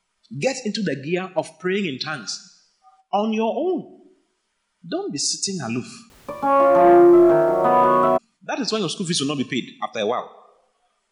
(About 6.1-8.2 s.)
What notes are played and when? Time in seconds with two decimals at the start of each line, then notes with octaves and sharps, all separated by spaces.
6.28 D5
6.42 C#4
6.60 F4
6.75 F3
6.87 D6
7.13 E5
7.29 D#3
7.48 F#3
7.64 B3
7.83 F#4
8.03 E5